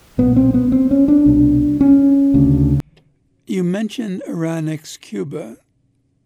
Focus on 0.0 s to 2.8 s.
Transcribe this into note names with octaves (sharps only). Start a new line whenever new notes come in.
B1 A#2 B3
C4
B3
C4
C#4
D4
C2 B2
C#4
D2 C#3